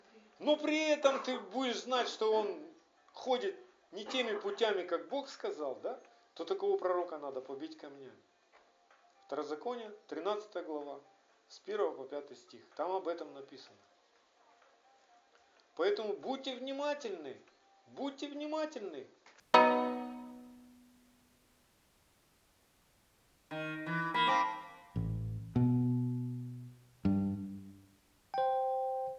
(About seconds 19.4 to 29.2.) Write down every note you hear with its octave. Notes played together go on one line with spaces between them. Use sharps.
F#3 B3 D#4
D#3
E3
A#3 B5
C4 F5 A5 D6
A1
B2
G2
C5 G5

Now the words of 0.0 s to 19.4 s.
но при этом ты будешь знать, что он ходит не теми путями, как Бог сказал, да, то такого пророка надо побить камнями. Второзаконие, 13 глава, с 1 по 5 стих. Там об этом написано. Поэтому будьте внимательны, будьте внимательны,